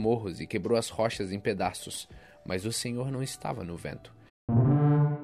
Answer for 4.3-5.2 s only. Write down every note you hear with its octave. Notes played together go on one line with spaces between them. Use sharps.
A#2
C3
D3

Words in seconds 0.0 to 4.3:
morros e quebrou as rochas em pedaços. Mas o Senhor não estava no vento.